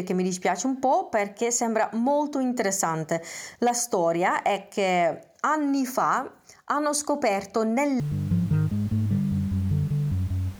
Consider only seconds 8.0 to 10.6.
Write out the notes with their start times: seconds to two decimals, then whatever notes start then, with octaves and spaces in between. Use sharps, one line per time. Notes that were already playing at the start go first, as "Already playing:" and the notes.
Already playing: D3
8.11 G2
8.31 G#2 F3
8.51 G#2 D#3
8.71 G#2 G#3
8.91 G#2 A3
9.11 D3 G3
9.31 F#2
9.51 F#2
9.71 D3
9.90 D3
10.11 F#2
10.30 F#2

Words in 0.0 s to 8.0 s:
che mi dispiace un po' perché sembra molto interessante. La storia è che anni fa hanno scoperto nel